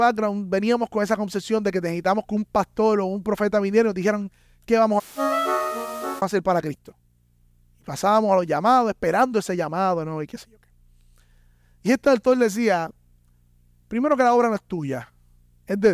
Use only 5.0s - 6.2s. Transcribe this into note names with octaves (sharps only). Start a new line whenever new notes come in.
C#4 D#5
E5
F#4 A4 D#5
A#3
C#4 F#4 A4